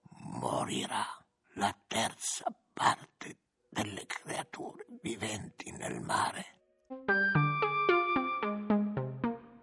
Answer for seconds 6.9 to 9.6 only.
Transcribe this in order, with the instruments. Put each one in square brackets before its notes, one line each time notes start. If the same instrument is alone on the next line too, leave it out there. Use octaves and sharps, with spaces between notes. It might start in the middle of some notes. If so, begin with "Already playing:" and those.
Already playing: [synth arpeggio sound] C4
[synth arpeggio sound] G3 [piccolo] G6
[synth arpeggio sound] D3 [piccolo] D6
[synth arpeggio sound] G#4
F4
C4
G#3
G#3
C3
A#3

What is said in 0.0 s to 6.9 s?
Morirà la terza parte delle creature viventi nel mare.